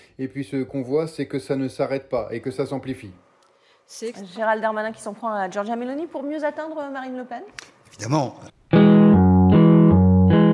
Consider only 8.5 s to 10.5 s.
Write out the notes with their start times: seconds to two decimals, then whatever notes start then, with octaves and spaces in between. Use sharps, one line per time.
8.73 E3 G#3
9.13 F#2
9.52 E3 G#3
9.91 F#2
10.30 E3 G#3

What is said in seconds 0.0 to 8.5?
et puis ce qu'on voit, c'est que ça ne s'arrête pas et que ça s'amplifie. C'est Gérald Darmanin qui s'en prend à Giorgia Meloni pour mieux atteindre Marine Le Pen? Évidemment,